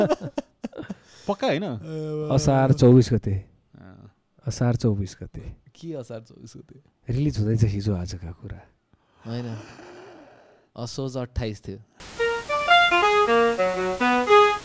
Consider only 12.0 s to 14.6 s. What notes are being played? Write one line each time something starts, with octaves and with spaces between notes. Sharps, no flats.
A#4
D5
F5
F4
G#4
A#3
F#3
F#3
B3
G#4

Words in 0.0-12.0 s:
पक्का होइन असार चौबिस गते। असार चौबिस गते के असार चौबिस गते रिलिज हुँदैछ हिजो आजका कुरा होइन असोज अट्ठाइस थियो